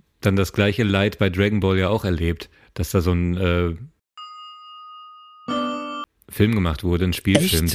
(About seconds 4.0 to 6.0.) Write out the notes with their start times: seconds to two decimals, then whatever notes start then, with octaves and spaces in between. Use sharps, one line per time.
4.17 D#6
5.48 B3 D4 D6 F6 G7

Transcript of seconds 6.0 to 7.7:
Film gemacht wurde, ein Spielfilm, echt?